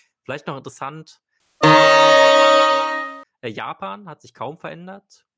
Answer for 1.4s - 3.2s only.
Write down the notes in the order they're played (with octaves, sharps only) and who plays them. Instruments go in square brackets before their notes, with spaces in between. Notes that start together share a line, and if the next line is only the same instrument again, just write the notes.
[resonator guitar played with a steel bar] D#3 [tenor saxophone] C#4 [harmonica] D#4 D#5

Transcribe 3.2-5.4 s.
äh, Japan hat sich kaum verändert.